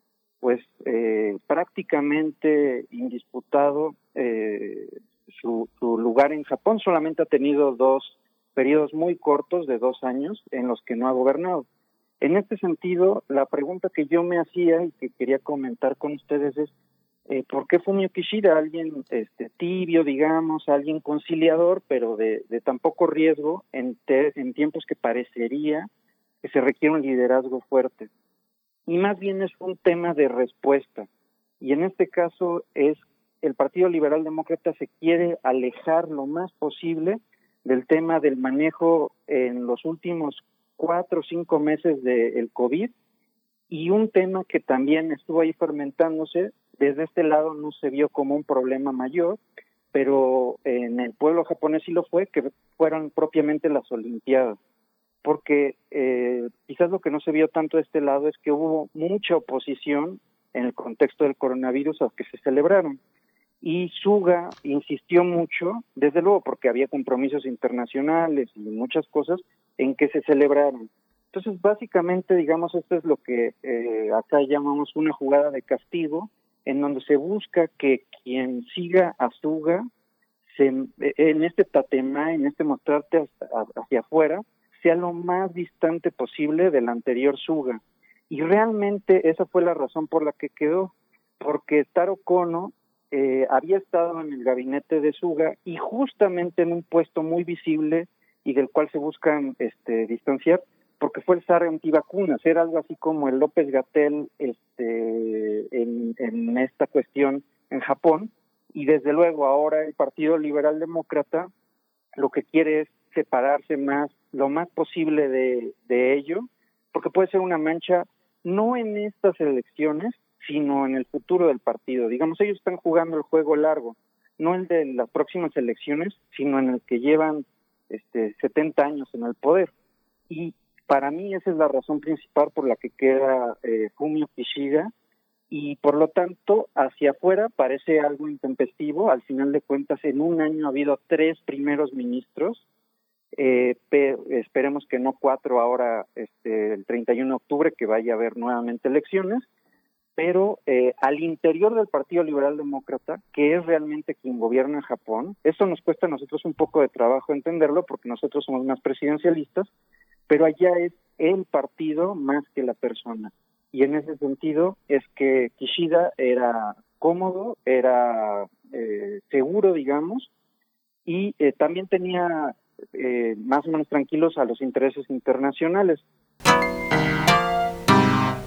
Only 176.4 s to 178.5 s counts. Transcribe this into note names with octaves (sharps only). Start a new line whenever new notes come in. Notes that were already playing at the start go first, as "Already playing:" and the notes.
F#3 B3 E4
C7
C2 D#3 B6
F3 A#3 D5 F5
G#2 C3 G3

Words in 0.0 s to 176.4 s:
pues eh, prácticamente indisputado eh, su, lugar en Japón. Solamente ha tenido dos periodos muy cortos de dos años en los que no ha gobernado. En este sentido, la pregunta que yo me hacía y que quería comentar con ustedes es, eh, ¿por qué Fumio Kishida, alguien este, tibio, digamos, alguien conciliador, pero de, de tan poco riesgo en, en tiempos que parecería que se requiere un liderazgo fuerte? Y más bien es un tema de respuesta. Y en este caso es el Partido Liberal Demócrata se quiere alejar lo más posible del tema del manejo en los últimos cuatro o cinco meses del COVID y un tema que también estuvo ahí fermentándose, desde este lado no se vio como un problema mayor, pero en el pueblo japonés sí lo fue, que fueron propiamente las Olimpiadas. Porque eh, quizás lo que no se vio tanto de este lado es que hubo mucha oposición en el contexto del coronavirus a que se celebraron y Suga insistió mucho, desde luego porque había compromisos internacionales y muchas cosas en que se celebraron. Entonces, básicamente, digamos, esto es lo que eh, acá llamamos una jugada de castigo, en donde se busca que quien siga a Suga se, en este tatema, en este mostrarte hacia afuera, sea lo más distante posible del anterior Suga. Y realmente esa fue la razón por la que quedó, porque Taro Kono eh, había estado en el gabinete de Suga y justamente en un puesto muy visible y del cual se buscan este, distanciar, porque fue el zar antivacunas, era algo así como el López Gatel este, en, esta cuestión en Japón, y desde luego ahora el Partido Liberal Demócrata lo que quiere es separarse más, lo más posible de ello, porque puede ser una mancha no en estas elecciones, sino en el futuro del partido. Digamos, ellos están jugando el juego largo, no el de las próximas elecciones, sino en el que llevan este 70 años en el poder. Y para mí esa es la razón principal por la que queda eh, Fumio Kishida y por lo tanto hacia afuera parece algo intempestivo. Al final de cuentas, en un año ha habido tres primeros ministros. Eh, esperemos que no cuatro ahora, este, el 31 de octubre, que vaya a haber nuevamente elecciones pero eh, al interior del Partido Liberal Demócrata, que es realmente quien gobierna Japón, eso nos cuesta a nosotros un poco de trabajo entenderlo porque nosotros somos más presidencialistas, pero allá es el partido más que la persona. Y en ese sentido es que Kishida era cómodo, era eh, seguro, digamos, y eh, también tenía más o menos tranquilos a los intereses internacionales.